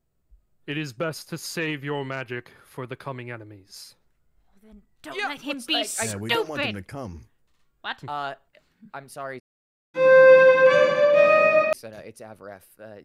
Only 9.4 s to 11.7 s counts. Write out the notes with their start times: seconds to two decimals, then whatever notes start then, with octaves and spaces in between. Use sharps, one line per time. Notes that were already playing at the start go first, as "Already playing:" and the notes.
9.97 C5
10.69 D5
11.15 D#5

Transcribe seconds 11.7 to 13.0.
Sinna. It's Avaref. Uh,